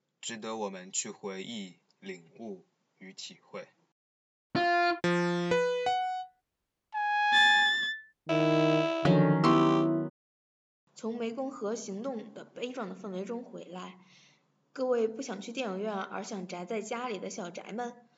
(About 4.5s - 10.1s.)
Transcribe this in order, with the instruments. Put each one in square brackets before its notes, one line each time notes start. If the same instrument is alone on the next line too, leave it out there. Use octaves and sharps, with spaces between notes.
[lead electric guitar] F4
[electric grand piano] F3
B4
F#5
[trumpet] G#5
[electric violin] A6
[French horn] D#3 [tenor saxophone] E4
[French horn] D3 [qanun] D#3 F#3 C#4 [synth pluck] F3
[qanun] B3 [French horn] E4 [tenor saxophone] G4 [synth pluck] C6 C#6 E6